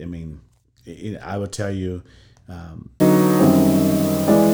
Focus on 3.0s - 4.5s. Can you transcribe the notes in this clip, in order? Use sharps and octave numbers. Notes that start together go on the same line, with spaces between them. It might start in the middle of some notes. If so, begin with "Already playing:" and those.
Already playing: D3 F#3 B3 D#4 D#5
F#2 D#3 G3 C4
E3 G#3 D5